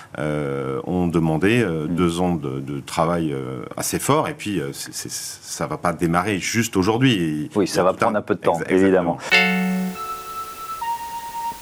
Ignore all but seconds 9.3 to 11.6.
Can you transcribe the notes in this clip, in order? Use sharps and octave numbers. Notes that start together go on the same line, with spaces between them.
F#3 F#4 A4 F5
E6
A#5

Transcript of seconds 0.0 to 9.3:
euh, ont demandé euh, Mm. deux ans de, de travail euh, assez fort. Et puis, euh, c'est- c'est- ça va pas démarrer juste aujourd'hui. Oui, ça va prendre un peu de temps, évidemment.